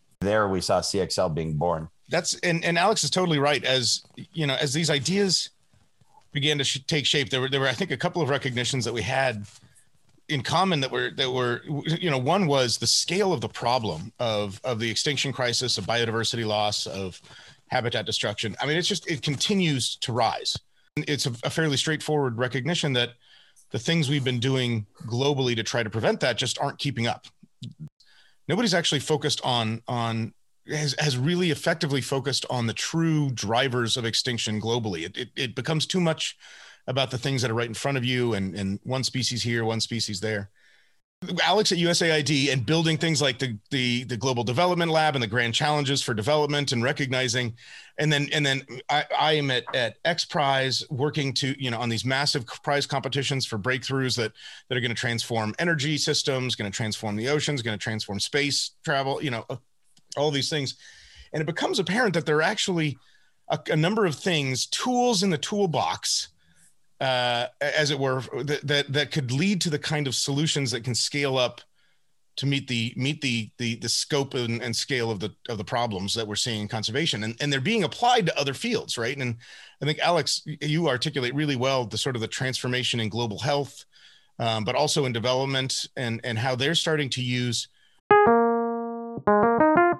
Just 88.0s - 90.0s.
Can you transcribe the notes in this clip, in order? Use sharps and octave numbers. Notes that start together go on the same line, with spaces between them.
G#4
A#3
G#3
A#3
D#4
F4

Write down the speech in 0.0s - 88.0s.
there we saw cxl being born That's and, and Alex is totally right. As you know, as these ideas began to sh- take shape, there were there were I think a couple of recognitions that we had in common that were that were you know one was the scale of the problem of of the extinction crisis, of biodiversity loss, of habitat destruction. I mean, it's just it continues to rise. It's a, a fairly straightforward recognition that the things we've been doing globally to try to prevent that just aren't keeping up. Nobody's actually focused on on has, has really effectively focused on the true drivers of extinction globally. It, it, it becomes too much about the things that are right in front of you and, and one species here, one species there. Alex at USAID and building things like the, the the global development lab and the grand challenges for development and recognizing, and then and then I, I am at at X Prize working to you know on these massive prize competitions for breakthroughs that that are going to transform energy systems, going to transform the oceans, going to transform space travel, you know, uh, all these things, and it becomes apparent that there are actually a, a number of things, tools in the toolbox uh, as it were, that, that that could lead to the kind of solutions that can scale up to meet the meet the the the scope and, and scale of the of the problems that we're seeing in conservation, and and they're being applied to other fields, right? And I think Alex, you articulate really well the sort of the transformation in global health, um, but also in development, and and how they're starting to use